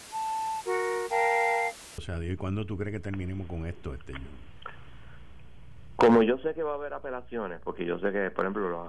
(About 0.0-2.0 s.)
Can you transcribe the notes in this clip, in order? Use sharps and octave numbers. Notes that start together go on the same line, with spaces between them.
A5
F#4 A#4
A#4 F5 G5 A5